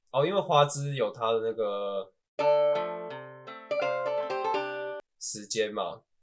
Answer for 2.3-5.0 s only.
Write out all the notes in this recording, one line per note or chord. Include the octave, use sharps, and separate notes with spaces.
D3 A4 D5
F3 A3
C3
A3 C4
D5
C3 C5 F5
A4 D5
A3 C4
G4 C5
A4
C3 D4 G4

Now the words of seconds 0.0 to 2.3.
哦，因为花枝有他的那个